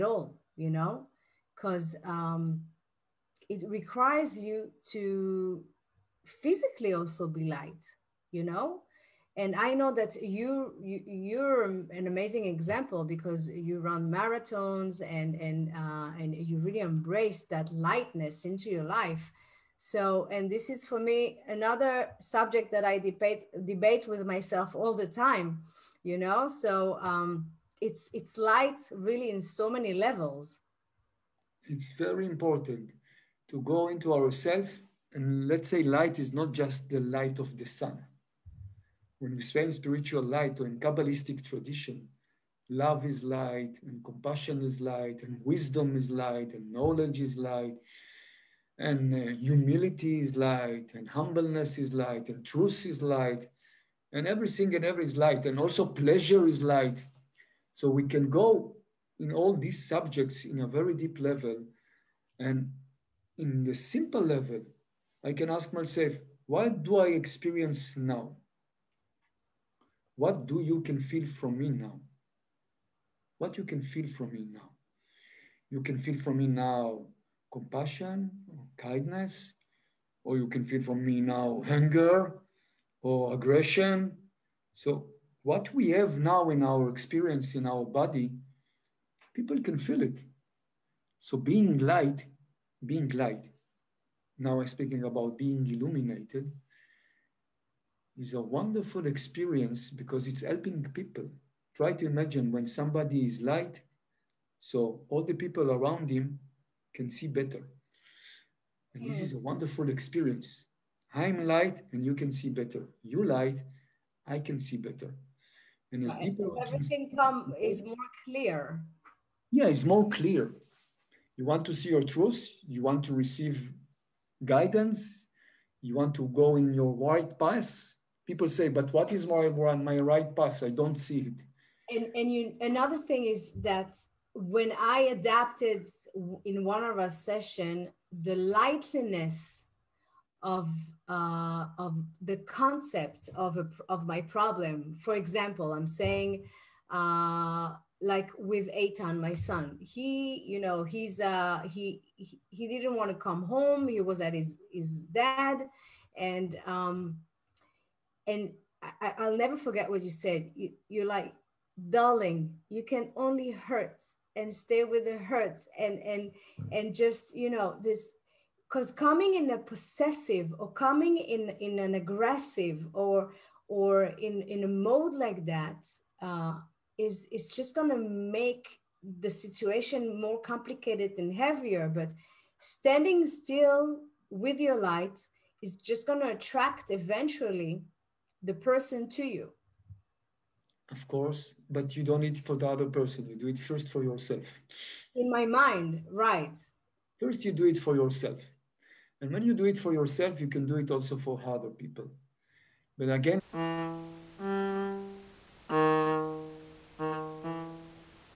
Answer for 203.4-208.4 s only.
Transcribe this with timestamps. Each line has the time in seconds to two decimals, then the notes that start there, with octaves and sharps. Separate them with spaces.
203.54 E3
204.41 G3
205.71 D#3
207.00 D#3
207.44 E3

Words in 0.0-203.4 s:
all you know because um it requires you to physically also be light you know? And i know that you, you you're an amazing example because you run marathons and and uh, and you really embrace that lightness into your life. So and this is for me another subject that i debate debate with myself all the time you know? So um it's it's light really in so many levels. It's very important to go into ourselves and let's say light is not just the light of the sun when we in spiritual light or in Kabbalistic tradition, love is light and compassion is light and wisdom is light and knowledge is light and uh, humility is light and humbleness is light and truth is light and everything and every is light and also pleasure is light. So we can go in all these subjects in a very deep level and in the simple level, I can ask myself, what do I experience now? What do you can feel from me now? What you can feel from me now? You can feel from me now compassion, or kindness, or you can feel from me now anger or aggression. So what we have now in our experience in our body, people can feel it. So being light, being light, now I'm speaking about being illuminated, is a wonderful experience because it's helping people. Try to imagine when somebody is light, so all the people around him can see better. And this hmm. is a wonderful experience. I'm light and you can see better. You light, I can see better. And as deeper everything come is more clear. Yeah, it's more clear. You want to see your truth, you want to receive guidance, you want to go in your right path. People say, but what is my, my right path? I don't see it. And, and you, another thing is that when I adapted in one of our session, the lightness of uh, of the concept of a, of my problem. For example, I'm saying, uh, like with Eitan, my son, he, you know, he's uh, he, he he didn't want to come home. He was at his his dad, and um, and I, I'll never forget what you said. You, you're like, darling, you can only hurt and stay with the hurts and and and just you know this because coming in a possessive or coming in in an aggressive or or in in a mode like that uh, is is just going to make the situation more complicated and heavier but standing still with your light is just going to attract eventually the person to you of course, but you don't need it for the other person. You do it first for yourself. In my mind, right. First, you do it for yourself. And when you do it for yourself, you can do it also for other people. But again,